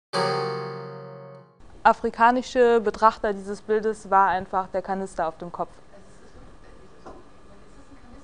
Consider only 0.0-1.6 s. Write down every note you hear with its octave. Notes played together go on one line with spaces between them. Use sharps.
C#3 F3 F#3 A#3 G4 G#4